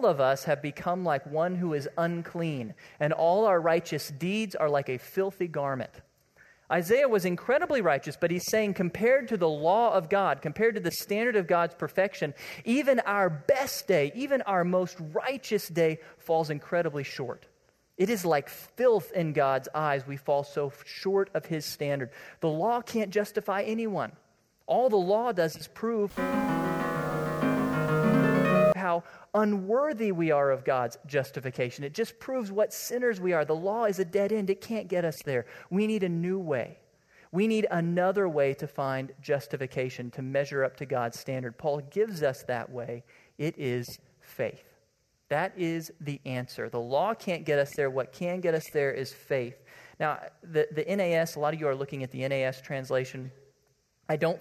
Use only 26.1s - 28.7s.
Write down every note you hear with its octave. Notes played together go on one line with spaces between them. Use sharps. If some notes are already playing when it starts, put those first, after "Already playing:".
F#2 C4
G#3 C4
E3
F#2
E2
D#3
D#3
E2
G#2 C4
G#2
D#3
D#3
F#3 A3
C4
C3 A4
F#3 C#5
D#5
F#3
D#5